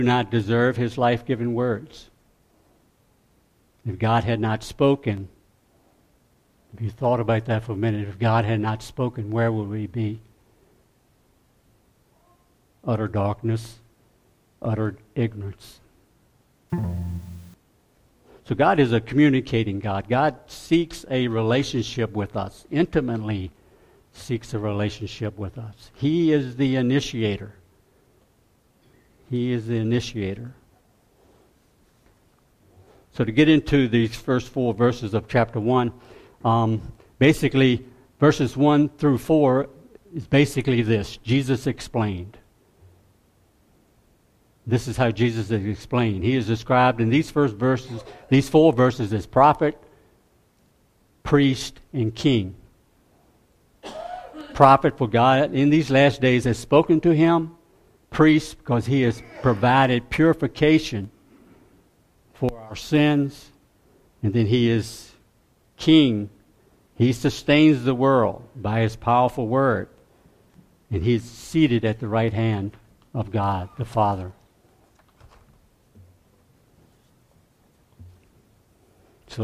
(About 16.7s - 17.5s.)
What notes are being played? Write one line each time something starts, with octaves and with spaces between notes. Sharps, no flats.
F3
A2
F2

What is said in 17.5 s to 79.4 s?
So God is a communicating God. God seeks a relationship with us, intimately seeks a relationship with us. He is the initiator. He is the initiator. So to get into these first four verses of chapter 1, um, Basically, verses 1 through 4 is basically this Jesus explained. This is how Jesus is explained. He is described in these first verses, these four verses, as prophet, priest, and king. Prophet for God in these last days has spoken to him. Priest because he has provided purification for our sins. And then he is king. He sustains the world by his powerful word. And he is seated at the right hand of God the Father. So